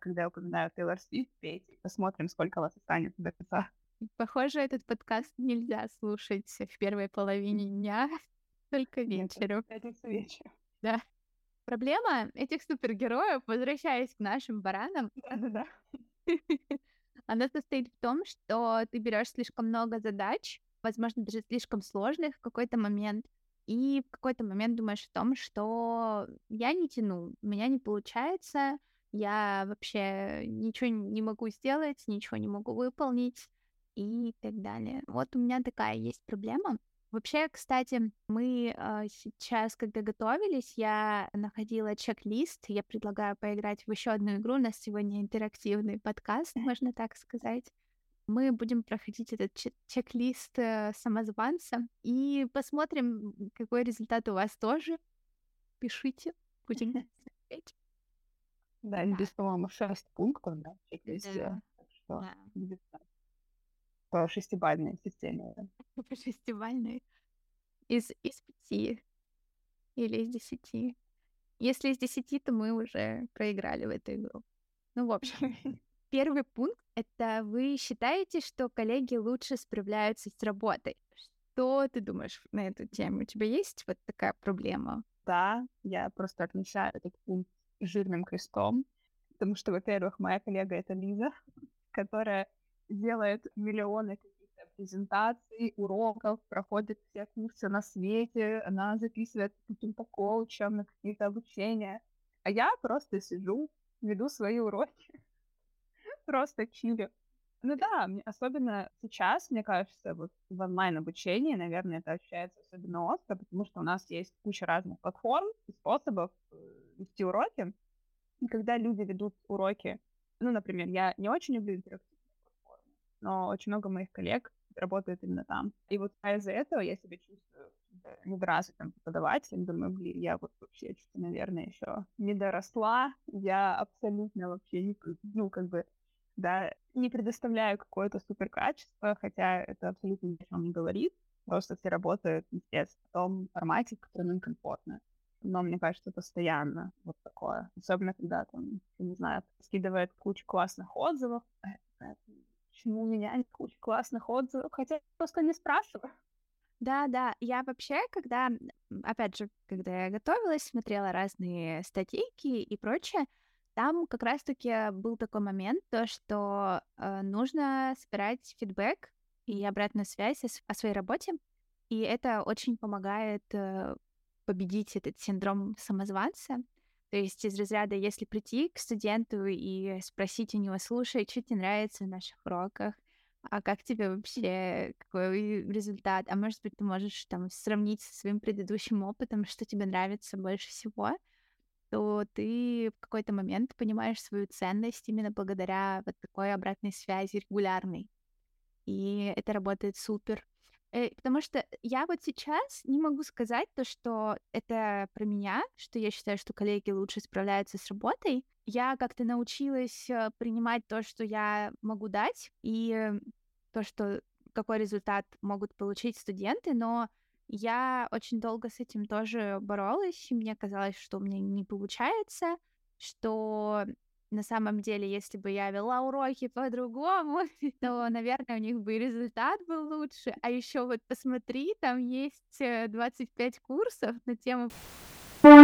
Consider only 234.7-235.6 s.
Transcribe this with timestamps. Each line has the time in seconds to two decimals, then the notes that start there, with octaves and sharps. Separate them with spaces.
235.44 D4